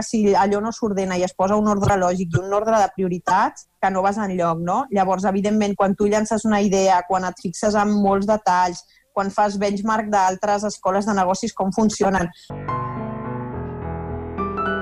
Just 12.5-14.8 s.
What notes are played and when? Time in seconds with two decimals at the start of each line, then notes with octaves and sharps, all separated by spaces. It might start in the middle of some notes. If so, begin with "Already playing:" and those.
Already playing: G1
12.68 B2 C6
12.96 A3
13.24 B2
13.53 E1
13.82 E2
14.09 E1
14.38 G3 D6
14.57 E6
14.66 G3 F#6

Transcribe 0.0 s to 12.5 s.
que si allò no s'ordena i es posa un ordre lògic i un ordre de prioritats, que no vas enlloc, no? Llavors, evidentment, quan tu llances una idea, quan et fixes en molts detalls, quan fas benchmark d'altres escoles de negocis, com funcionen.